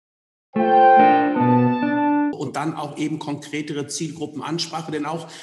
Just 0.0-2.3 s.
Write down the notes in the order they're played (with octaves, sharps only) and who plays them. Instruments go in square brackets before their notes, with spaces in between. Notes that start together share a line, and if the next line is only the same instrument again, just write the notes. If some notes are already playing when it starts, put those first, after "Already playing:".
[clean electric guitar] A3 [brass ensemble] F4 C5 G5
[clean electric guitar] D4 A#4
[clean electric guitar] B2 B3 [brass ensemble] A5
[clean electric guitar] D4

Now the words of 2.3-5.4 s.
Und dann auch eben konkretere Zielgruppenansprache. Denn auch,